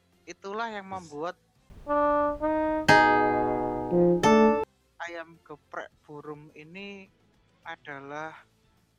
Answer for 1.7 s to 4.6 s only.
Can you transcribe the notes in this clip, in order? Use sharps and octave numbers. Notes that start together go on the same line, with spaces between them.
D4
D#4
B2 D#4 G#4
F3
A3 D4 A4